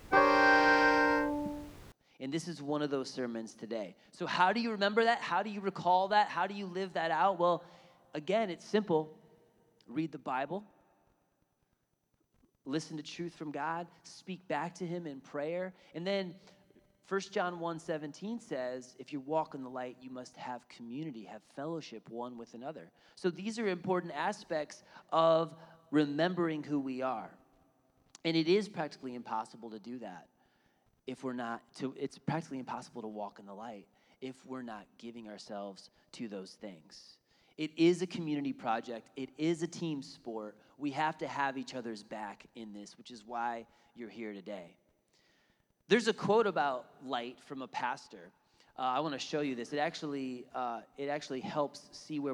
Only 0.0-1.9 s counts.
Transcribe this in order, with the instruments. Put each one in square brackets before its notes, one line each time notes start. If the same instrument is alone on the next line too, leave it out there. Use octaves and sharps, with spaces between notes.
[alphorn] D4 [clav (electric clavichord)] G4 C#5 [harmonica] A#4 G5 [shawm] C5